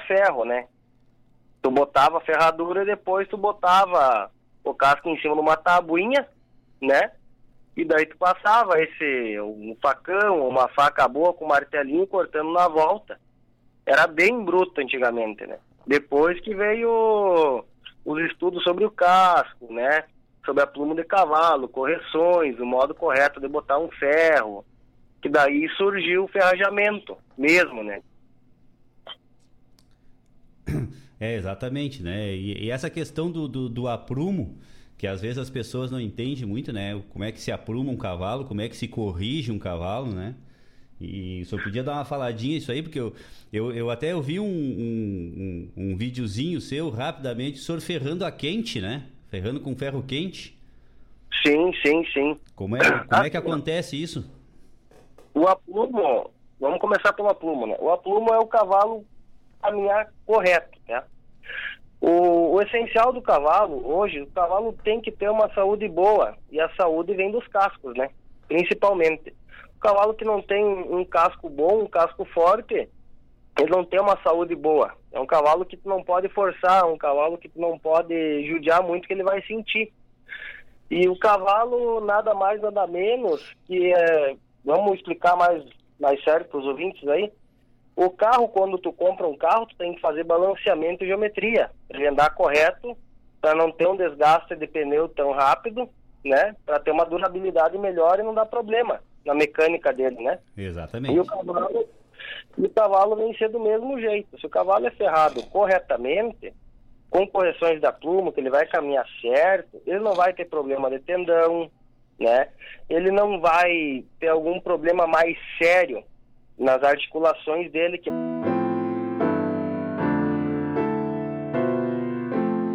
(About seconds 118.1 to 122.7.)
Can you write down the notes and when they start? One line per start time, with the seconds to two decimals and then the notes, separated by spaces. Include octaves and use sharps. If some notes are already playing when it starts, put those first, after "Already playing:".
Already playing: E3 B3 E4
118.42 A2 F3 C4
119.20 G2 E3 B3 E4 A4
119.98 F2 D3 F3 A3 D4
120.76 D3 A3 E4 A4 E5
121.53 B2 B3 F4 C5 E5
122.32 F3 A3 C4